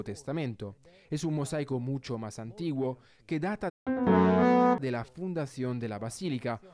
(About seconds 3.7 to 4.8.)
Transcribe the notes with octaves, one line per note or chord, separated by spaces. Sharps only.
C4
B3
F#2 F#3 A3
B3